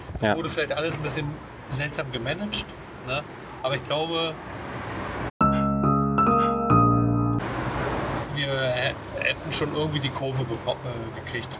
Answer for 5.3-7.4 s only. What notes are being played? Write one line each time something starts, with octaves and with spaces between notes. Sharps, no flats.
C#2 E6
C#3 D#6
E6
A#3 D#6
A#1 D#6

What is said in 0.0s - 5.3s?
Es Ja. wurde vielleicht alles ein bisschen seltsam gemanagt. Ne? Aber ich glaube,